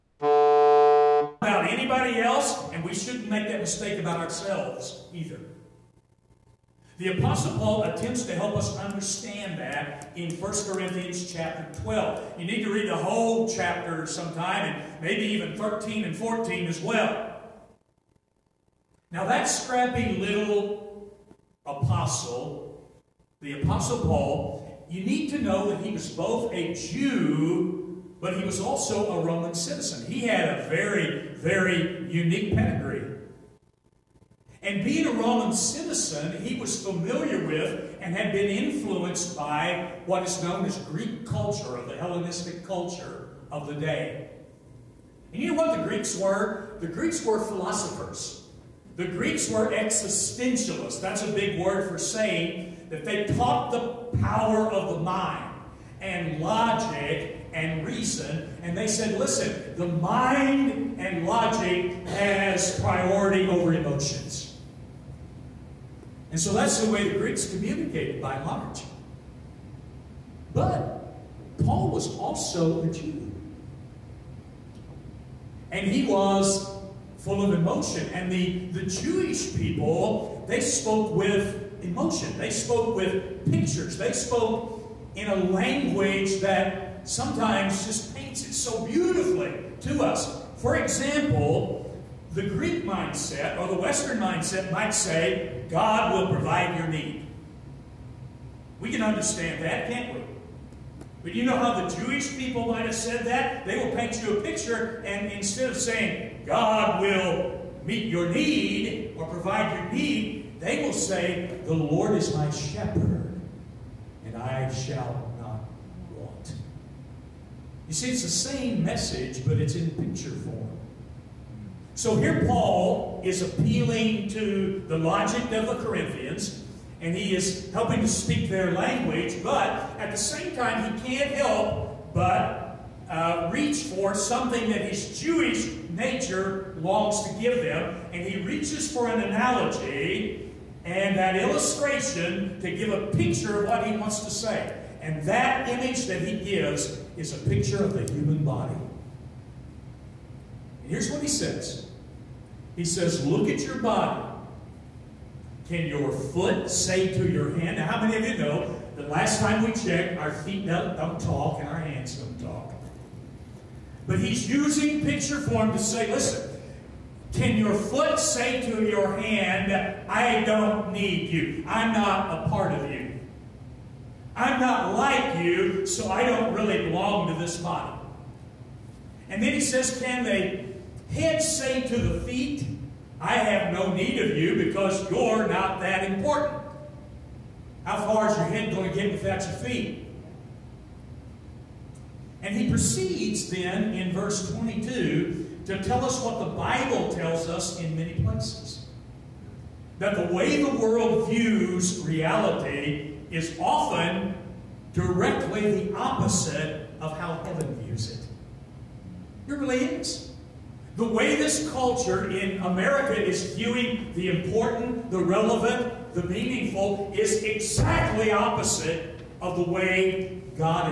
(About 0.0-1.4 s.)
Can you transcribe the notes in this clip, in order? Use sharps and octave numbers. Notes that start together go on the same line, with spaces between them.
D3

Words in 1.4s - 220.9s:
about anybody else, and we shouldn't make that mistake about ourselves either. The Apostle Paul attempts to help us understand that in 1 Corinthians chapter 12. You need to read the whole chapter sometime, and maybe even 13 and 14 as well. Now, that scrappy little apostle, the Apostle Paul, you need to know that he was both a Jew, but he was also a Roman citizen. He had a very, very unique pedigree. And being a Roman citizen, he was familiar with and had been influenced by what is known as Greek culture, or the Hellenistic culture of the day. And you know what the Greeks were? The Greeks were philosophers. The Greeks were existentialists. That's a big word for saying that they taught the power of the mind and logic and reason. And they said, listen, the mind and logic has priority over emotions. And so that's the way the Greeks communicated by and large. But Paul was also a Jew. And he was full of emotion. And the, the Jewish people, they spoke with emotion. They spoke with pictures. They spoke in a language that sometimes just paints it so beautifully to us. For example, the Greek mindset or the Western mindset might say, God will provide your need. We can understand that, can't we? But you know how the Jewish people might have said that? They will paint you a picture, and instead of saying, God will meet your need or provide your need, they will say, The Lord is my shepherd, and I shall not want. You see, it's the same message, but it's in picture form. So here Paul is appealing to the logic of the Corinthians, and he is helping to speak their language, but at the same time, he can't help but uh, reach for something that his Jewish nature longs to give them, and he reaches for an analogy and that illustration to give a picture of what he wants to say. And that image that he gives is a picture of the human body. And here's what he says. He says, Look at your body. Can your foot say to your hand? Now, how many of you know that last time we checked, our feet don't, don't talk and our hands don't talk? But he's using picture form to say, listen, can your foot say to your hand, I don't need you. I'm not a part of you. I'm not like you, so I don't really belong to this body. And then he says, can the head say to the feet, I have no need of you because you're not that important. How far is your head going to get without your feet? And he proceeds then in verse 22 to tell us what the Bible tells us in many places. That the way the world views reality is often directly the opposite of how heaven views it. It really is. The way this culture in America is viewing the important, the relevant, the meaningful is exactly opposite of the way God